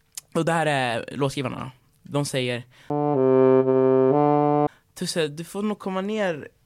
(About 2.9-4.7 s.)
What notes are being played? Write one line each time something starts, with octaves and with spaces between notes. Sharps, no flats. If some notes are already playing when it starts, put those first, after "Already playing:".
Already playing: D3
C3
C3
D3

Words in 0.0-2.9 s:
och det här är låtskrivarna. De säger,